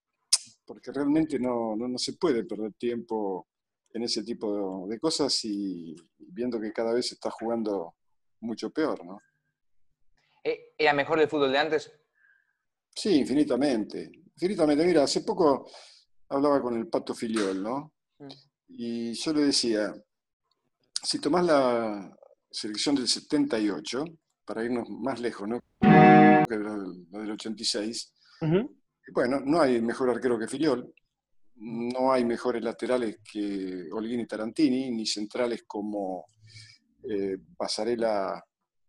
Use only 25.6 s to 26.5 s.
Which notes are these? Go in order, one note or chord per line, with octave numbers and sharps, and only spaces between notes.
D#3 G#3 B3 F#4